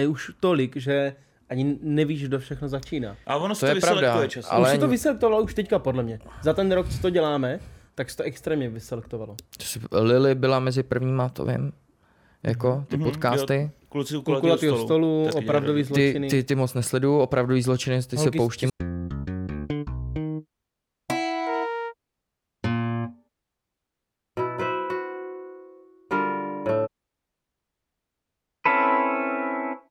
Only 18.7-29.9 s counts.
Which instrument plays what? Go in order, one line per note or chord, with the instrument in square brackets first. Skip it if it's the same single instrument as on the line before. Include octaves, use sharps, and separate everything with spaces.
[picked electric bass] F2
C#2
F#2
D2
D3
B1
D#3
[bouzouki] E4 [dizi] F#5
[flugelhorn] A#4
[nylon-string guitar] A#2
[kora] B2 E4
E4 B4 C5 E5
F#4
D3 G3 F4 A#4
A2 A3
[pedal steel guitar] C4 C#4 E4 A4 B4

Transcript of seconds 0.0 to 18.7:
je už tolik, že ani nevíš, kdo všechno začíná. A ono se To to, je vyselektuje pravda, časem. ale-. Už se to vyselektovalo už teďka, podle mě. Za ten rok, co to děláme, tak se to extrémně vyselektovalo. To Lily byla mezi prvníma, to vím, jako ty Mhm, podcasty. jo, Kluci u kulatého stolu. stolu, opravdový dělají. Ty, zločiny. ty, ty moc nesleduju, opravdu zločiny, ty se Holky, pouštím